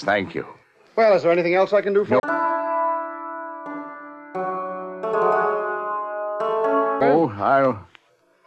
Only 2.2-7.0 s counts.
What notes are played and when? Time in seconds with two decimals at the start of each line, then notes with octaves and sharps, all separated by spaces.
2.23 D4
2.28 E4
3.66 D4
4.35 F#3
5.03 A3
5.13 G#3
5.22 F#3
5.32 G#3
6.40 A3
6.64 C#4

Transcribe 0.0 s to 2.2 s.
Thank you. Well, is there anything else I can do for you?